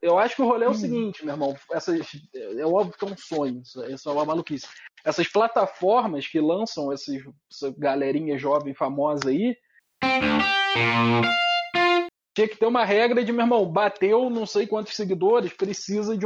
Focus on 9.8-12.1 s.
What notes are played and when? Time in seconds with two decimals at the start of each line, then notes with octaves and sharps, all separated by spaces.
10.03 C4
10.22 D2
10.40 G4
10.76 A#2
11.24 F5
11.75 F4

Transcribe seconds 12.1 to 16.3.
tinha que ter uma regra de, meu irmão, bateu não sei quantos seguidores, precisa de